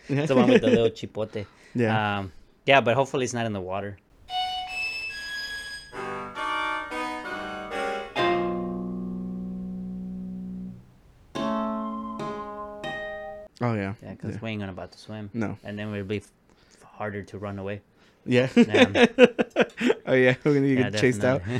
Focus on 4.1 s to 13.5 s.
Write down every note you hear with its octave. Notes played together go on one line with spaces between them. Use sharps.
F#5
E7
G#6
G2 B2 D3
D4 D#4 F#4 A#4 D5
B3 D#4
D2 G2 G3 D#4 F#4 F#5
G3 G#3 A#3 C#4 D4 F#4
B1 F4 C5 D#5 F5 G#5
A3 C#4 C6
G#3
D#5 G5